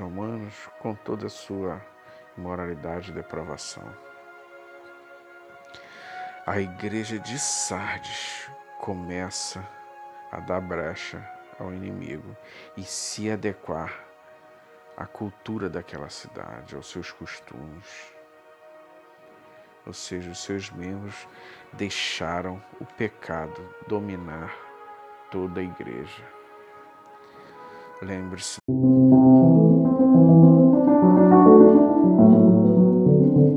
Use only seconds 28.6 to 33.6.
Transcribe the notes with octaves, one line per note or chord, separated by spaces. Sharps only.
C3
C4
C3
C3
C4
E3
A3
C4
C4
C4
E3
E3
C4
C4
D4
D4
F#3
D4
F#4
A3
D4
D4
E4
F#3
A2
A2
F#3
B3
F#3
B3
D3
C4
D3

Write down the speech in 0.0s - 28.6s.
romanos com toda a sua imoralidade e depravação. A igreja de Sardes começa a dar brecha ao inimigo e se adequar à cultura daquela cidade, aos seus costumes. Ou seja, os seus membros deixaram o pecado dominar toda a igreja. Lembre-se